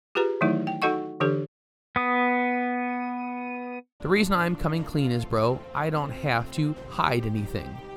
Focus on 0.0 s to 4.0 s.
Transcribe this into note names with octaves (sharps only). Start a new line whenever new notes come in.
F4 G4 G#4 B4 A#5
D#3 E3 F#3 A3 D#4 E4
G5
D#4 F#4 A4 D#5 F#5 C#6
D3 E3 D4 G4 A4
B3 D#6